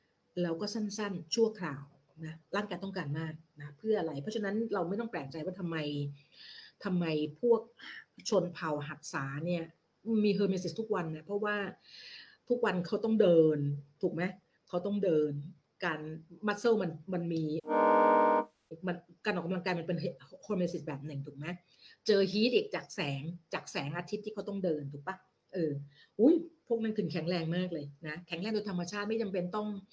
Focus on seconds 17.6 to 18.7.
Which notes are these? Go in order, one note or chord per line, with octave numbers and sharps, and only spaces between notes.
G#3 B3 D4 D#4 A#4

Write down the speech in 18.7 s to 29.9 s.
มันการออกกำลังกายมันเป็น hormesis แบบหนึ่งถูกไหม เจอ heat อีกจากแสง จากแสงอาทิตย์ที่เขาต้องเดินถูกปะเอออุ้ยพวกนั้นถึงแข็งแรงมากเลยนะแข็งแรงโดยธรรมชาติไม่จำเป็นต้อง